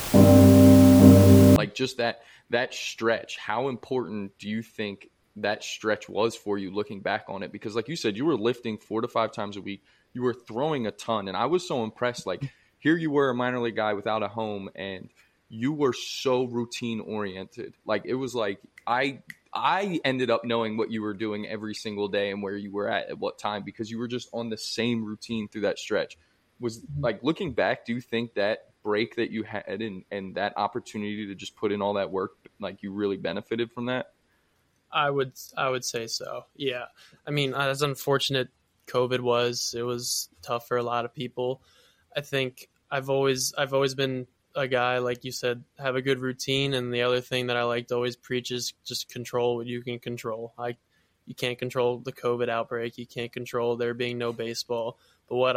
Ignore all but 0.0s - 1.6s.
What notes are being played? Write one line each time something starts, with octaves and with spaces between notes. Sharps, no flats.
G2 D#3 G3 C4
G2 D#3 G3 C4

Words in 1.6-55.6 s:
like just that that stretch, how important do you think that stretch was for you looking back on it? Because like you said you were lifting 4 to 5 times a week. You were throwing a ton and I was so impressed. Like here you were a minor league guy without a home and you were so routine oriented like it was like I I ended up knowing what you were doing every single day and where you were at at what time because you were just on the same routine through that stretch was like looking back do you think that break that you had and and that opportunity to just put in all that work like you really benefited from that I would I would say so. Yeah. I mean, as unfortunate COVID was, it was tough for a lot of people. I think I've always I've always been a guy like you said, have a good routine and the other thing that I like to always preach is just control what you can control. I you can't control the COVID outbreak, you can't control there being no baseball, but what